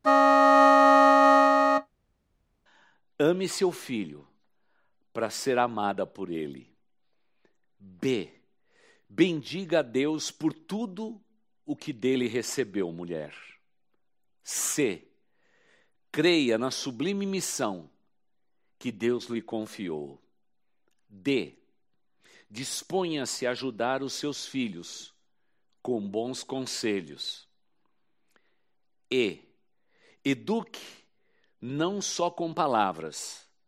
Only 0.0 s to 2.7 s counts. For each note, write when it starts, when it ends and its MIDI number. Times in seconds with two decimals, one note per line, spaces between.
0.06 1.77 61
0.06 1.77 75